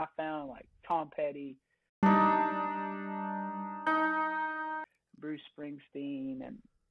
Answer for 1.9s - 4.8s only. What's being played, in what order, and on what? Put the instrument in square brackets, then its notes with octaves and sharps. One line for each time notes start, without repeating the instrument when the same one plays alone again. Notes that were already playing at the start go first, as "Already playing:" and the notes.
[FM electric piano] G3 [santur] D4 D#4
[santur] D#4 [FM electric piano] G6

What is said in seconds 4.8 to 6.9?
Bruce Springsteen, and